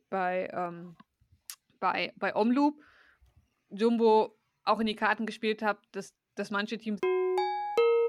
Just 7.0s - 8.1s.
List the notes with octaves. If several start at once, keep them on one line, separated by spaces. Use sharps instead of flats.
F#4
G#5
A#4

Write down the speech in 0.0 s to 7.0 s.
bei, ähm, bei, bei Omloop Jumbo auch in die Karten gespielt hat, dass, dass manche Teams